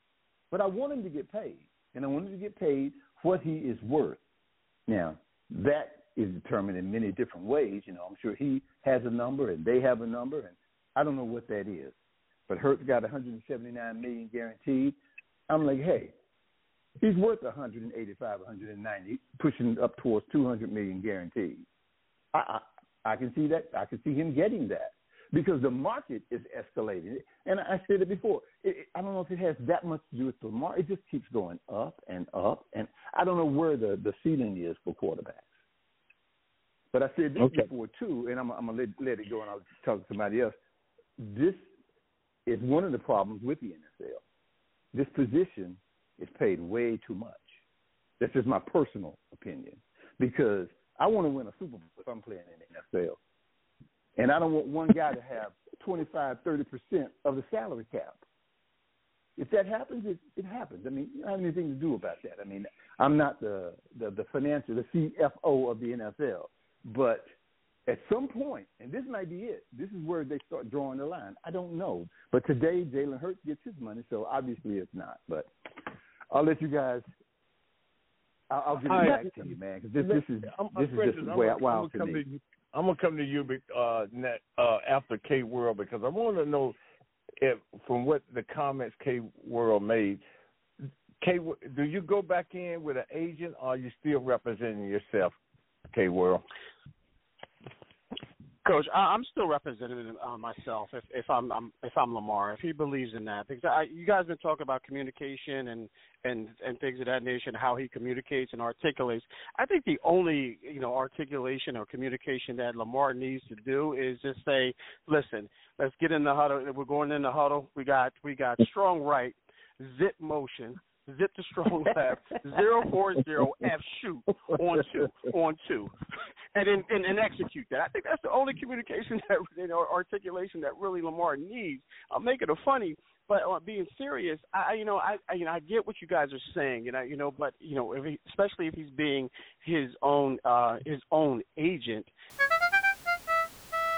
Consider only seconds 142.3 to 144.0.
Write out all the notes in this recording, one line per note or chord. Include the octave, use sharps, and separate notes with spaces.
C#5
E5
F5
G5
G5
F5
E5
E5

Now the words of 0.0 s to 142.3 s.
But I want him to get paid, and I want him to get paid what he is worth. Now, that is determined in many different ways. You know, I'm sure he has a number and they have a number, and I don't know what that is. But Hurts got 179 million guaranteed. I'm like, hey, he's worth 185, 190, pushing up towards 200 million guaranteed. I, I I can see that. I can see him getting that because the market is escalating. And I said it before. It, it, I don't know if it has that much to do with the market. It just keeps going up and up, and I don't know where the the ceiling is for quarterbacks. But I said this okay. before too, and I'm, I'm gonna let, let it go, and I'll talk to somebody else. This is one of the problems with the NFL. This position is paid way too much. That's just my personal opinion because I want to win a Super Bowl if I'm playing in the NFL. And I don't want one guy to have 25, 30% of the salary cap. If that happens, it, it happens. I mean, you don't have anything to do about that. I mean, I'm not the, the, the financial, the CFO of the NFL. But at some point, and this might be it, this is where they start drawing the line. I don't know. But today, Jalen Hurts gets his money, so obviously it's not. But I'll let you guys I'll, I'll give it back to you, man. Because this, this is this is just way wild to me. I'm gonna come to you uh, net, uh, after K World because I want to know if from what the comments K World made. K, do you go back in with an agent, or are you still representing yourself, K World? Coach, I, I'm still representing uh, myself if, if I'm, I'm if I'm Lamar, if he believes in that, because I, you guys been talking about communication and and and things of that nature, and how he communicates and articulates. I think the only you know articulation or communication that Lamar needs to do is just say, listen, let's get in the huddle. We're going in the huddle. We got we got strong right, zip motion zip to strong left, zero four zero F shoot on two on two, and then and, and execute that. I think that's the only communication that you know articulation that really Lamar needs. I'm making it a funny, but uh, being serious, I you know I, I you know I get what you guys are saying, you know you know, but you know if he, especially if he's being his own uh his own agent,